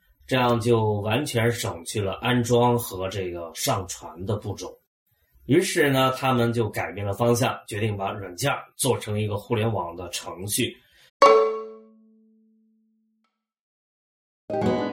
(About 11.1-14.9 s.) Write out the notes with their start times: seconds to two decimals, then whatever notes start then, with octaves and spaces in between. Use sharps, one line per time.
11.22 A3 C#5
14.50 G4 D#5
14.61 D#2 G#3 B3 F#4
14.78 D4